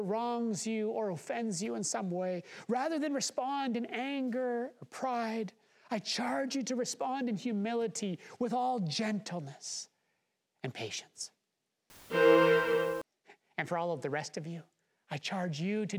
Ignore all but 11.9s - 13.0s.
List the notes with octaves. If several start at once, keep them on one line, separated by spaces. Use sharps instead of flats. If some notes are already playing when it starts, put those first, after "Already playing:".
E3 A#4 C5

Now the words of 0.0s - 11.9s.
wrongs you or offends you in some way, rather than respond in anger or pride, I charge you to respond in humility with all gentleness and patience.